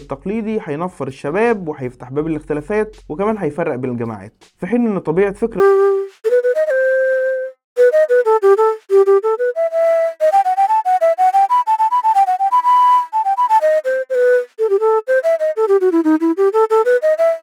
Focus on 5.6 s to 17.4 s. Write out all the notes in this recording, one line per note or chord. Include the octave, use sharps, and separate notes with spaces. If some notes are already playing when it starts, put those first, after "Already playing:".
Already playing: G4
A4
B4
B4
D#5
D#5
C5
B4
D#5
B4
A4
G4
A4
G4
G4
A4
B4
E5
E5
D#5
G5
F#5
G5
A5
F#5
E5
F#5
G5
B5
A5
A5
B5
A5
G5
F#5
G5
B5
B5
A5
G5
B5
A5
D#5
C5
C5
B4
A4
G4
A4
C5
E5
D#5
A4
G4
F#4
E4
D#4
E4
G4
A4
A4
B4
D#5
E5